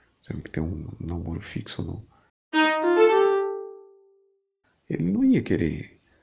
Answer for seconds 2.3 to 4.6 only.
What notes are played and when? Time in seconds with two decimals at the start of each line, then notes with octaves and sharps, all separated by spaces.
2.54 D#4
2.83 F4
2.98 A4
3.13 G4